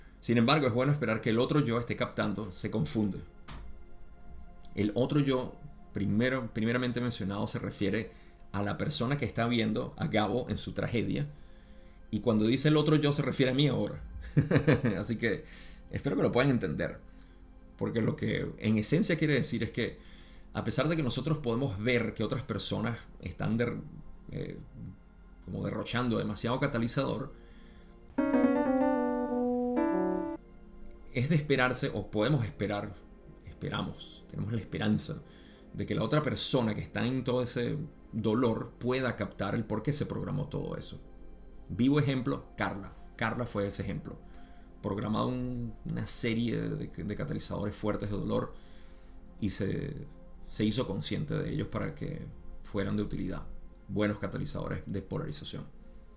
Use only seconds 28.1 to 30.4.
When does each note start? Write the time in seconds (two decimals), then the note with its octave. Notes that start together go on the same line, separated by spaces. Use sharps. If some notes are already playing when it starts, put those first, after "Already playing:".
28.18 C#4 D#4
28.33 B3 C#4 D#4
28.44 C#4
28.55 D4
28.65 C4 C#4
28.81 D4
28.97 B3
29.29 B3
29.76 D4 E4
29.92 F#3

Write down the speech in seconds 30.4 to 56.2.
es de esperarse, o podemos esperar, esperamos, tenemos la esperanza de que la otra persona que está en todo ese dolor pueda captar el por qué se programó todo eso. Vivo ejemplo, Carla. Carla fue ese ejemplo. Programado una serie de, catalizadores fuertes de dolor y se, se hizo consciente de ellos para que fueran de utilidad. Buenos catalizadores de polarización.